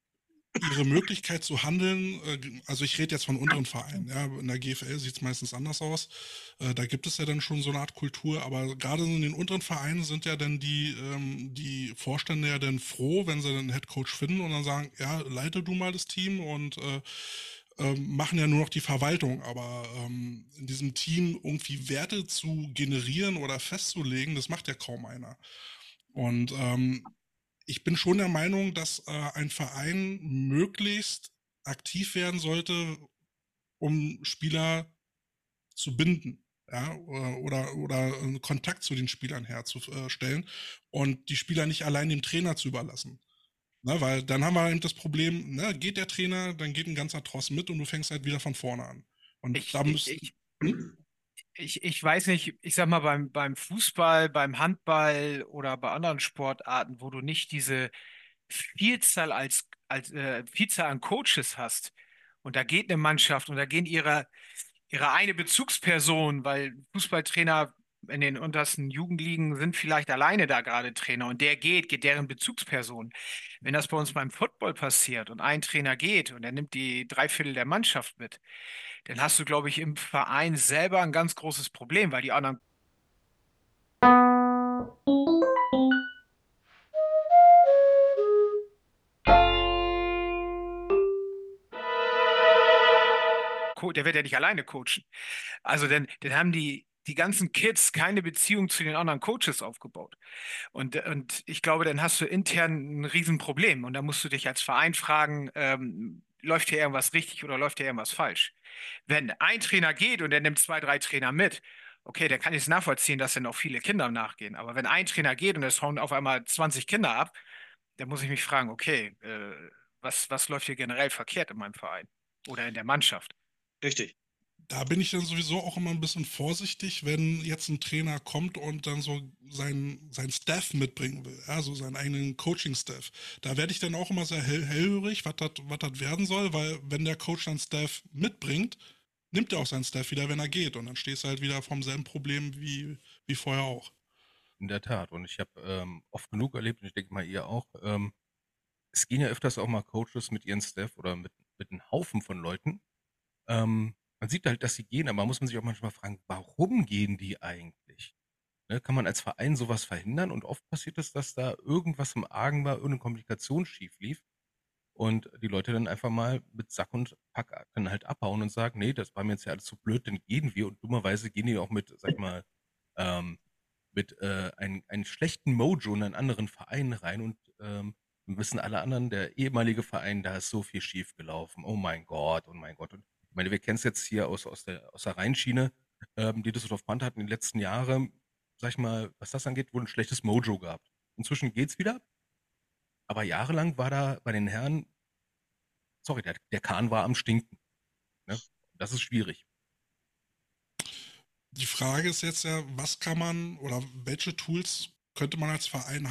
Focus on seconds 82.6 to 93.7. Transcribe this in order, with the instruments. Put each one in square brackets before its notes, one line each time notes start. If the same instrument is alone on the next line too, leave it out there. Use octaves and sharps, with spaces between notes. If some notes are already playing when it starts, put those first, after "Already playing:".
[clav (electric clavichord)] B3
[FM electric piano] C#4
E4
C5
B5
C4
F#6
[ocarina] D#5
F5
C#5
G#4
[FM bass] F#1 [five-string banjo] C#4 A4 F5 [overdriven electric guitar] F4
[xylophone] G4
[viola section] A#4 B4 D#5 E5 A5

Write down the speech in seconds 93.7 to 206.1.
Co der wird ja nicht alleine coachen. Also dann, dann haben die, die ganzen Kids keine Beziehung zu den anderen Coaches aufgebaut. Und, und ich glaube, dann hast du intern ein Riesenproblem. Und da musst du dich als Verein fragen, ähm, läuft hier irgendwas richtig oder läuft hier irgendwas falsch? Wenn ein Trainer geht und er nimmt zwei, drei Trainer mit, okay, dann kann ich es nachvollziehen, dass dann auch viele Kinder nachgehen. Aber wenn ein Trainer geht und es hauen auf einmal 20 Kinder ab, dann muss ich mich fragen, okay, äh, was, was läuft hier generell verkehrt in meinem Verein oder in der Mannschaft? Richtig. Da bin ich dann sowieso auch immer ein bisschen vorsichtig, wenn jetzt ein Trainer kommt und dann so sein, sein Staff mitbringen will, also seinen eigenen Coaching-Staff. Da werde ich dann auch immer sehr hell, hellhörig, was das was das werden soll, weil wenn der Coach seinen Staff mitbringt, nimmt er auch seinen Staff wieder, wenn er geht. Und dann stehst du halt wieder vom selben Problem wie, wie vorher auch. In der Tat. Und ich habe ähm, oft genug erlebt, und ich denke mal ihr auch, ähm, es gehen ja öfters auch mal Coaches mit ihren Staff oder mit, mit einem Haufen von Leuten. Ähm, man sieht halt, dass sie gehen, aber muss man sich auch manchmal fragen, warum gehen die eigentlich? Ne, kann man als Verein sowas verhindern? Und oft passiert es, dass da irgendwas im Argen war, irgendeine Kommunikation schief lief und die Leute dann einfach mal mit Sack und Pack dann halt abhauen und sagen, nee, das war mir jetzt ja alles zu blöd, dann gehen wir und dummerweise gehen die auch mit, sag mal, ähm, mit äh, einem, einem schlechten Mojo in einen anderen Verein rein und ähm, wissen alle anderen, der ehemalige Verein, da ist so viel schief gelaufen. Oh mein Gott, oh mein Gott. Und ich meine, wir kennen es jetzt hier aus, aus, der, aus der Rheinschiene. Ähm, die Düsseldorf Panther hatten in den letzten Jahren, sag ich mal, was das angeht, wohl ein schlechtes Mojo gehabt. Inzwischen geht's wieder. Aber jahrelang war da bei den Herren, sorry, der, der Kahn war am Stinken. Ne? Das ist schwierig. Die Frage ist jetzt ja, was kann man oder welche Tools könnte man als Verein